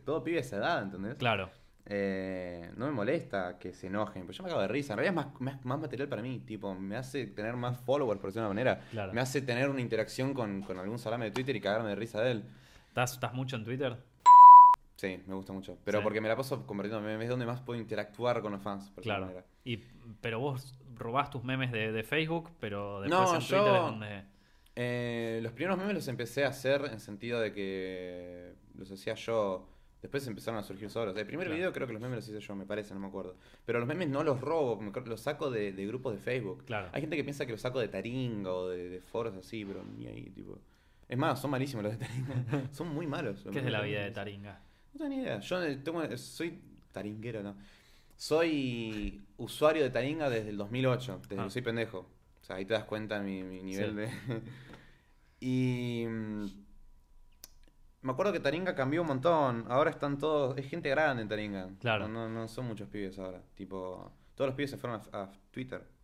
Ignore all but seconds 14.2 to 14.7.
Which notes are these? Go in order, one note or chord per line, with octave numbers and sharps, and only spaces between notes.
B5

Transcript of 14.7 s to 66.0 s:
Sí, me gusta mucho. Pero Sí. porque me la paso convirtiendo en memes, es donde más puedo interactuar con los fans, por Claro. manera. Y, pero vos robás tus memes de, de Facebook, pero después No, en Twitter yo- es donde. Eh, los primeros memes los empecé a hacer en sentido de que los hacía yo. Después empezaron a surgir solos. El primer Claro. video creo que los memes los hice yo, me parece, no me acuerdo. Pero los memes no los robo, los saco de, de grupos de Facebook. Claro. Hay gente que piensa que los saco de Taringa o de, de foros así, pero ni ahí, tipo. Es más, son malísimos los de Taringa. son muy malos. ¿Qué es de la vida de Taringa? No tengo ni idea. Yo tengo- soy taringuero, ¿no? Soy usuario de Taringa desde el 2008, desde Ah. que soy pendejo. O sea, ahí te das cuenta mi, mi nivel Sí. de... y... mm, Me acuerdo que Taringa cambió un montón. Ahora están todos. Es gente grande en Taringa. Claro. No, no, no son muchos pibes ahora. Tipo. Todos los pibes se fueron a, a Twitter.